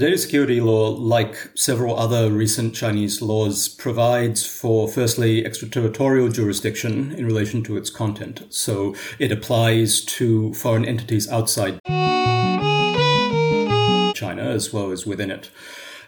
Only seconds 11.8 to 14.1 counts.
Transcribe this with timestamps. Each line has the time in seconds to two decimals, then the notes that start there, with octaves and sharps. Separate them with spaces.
11.89 D#3 F#4
12.06 A#3 D4
12.26 A#2
12.43 F#3 A#3 D4
12.61 D3 G#4
12.79 F3 B3
12.97 D3 B4
13.15 G#3 B3
13.33 D#3 A#4
13.51 G#3 D4
13.69 A#2 G#4
13.88 F#3 B3 D4